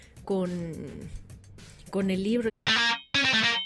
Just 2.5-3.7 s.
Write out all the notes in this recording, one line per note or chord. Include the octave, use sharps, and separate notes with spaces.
A3
A#3
C#4
C4
A3
A#3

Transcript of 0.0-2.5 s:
con, con el libro.